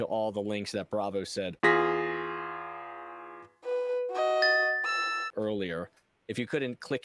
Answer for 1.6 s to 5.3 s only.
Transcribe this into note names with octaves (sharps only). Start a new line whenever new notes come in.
E2 F4 G#4 A#6 B6
B4
F#4 D#5
A6
E6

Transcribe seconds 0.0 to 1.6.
all the links that Bravo said